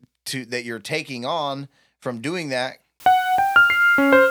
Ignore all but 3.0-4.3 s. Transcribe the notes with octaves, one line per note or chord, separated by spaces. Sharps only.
F#5
G5
F6
C7
C#4
C5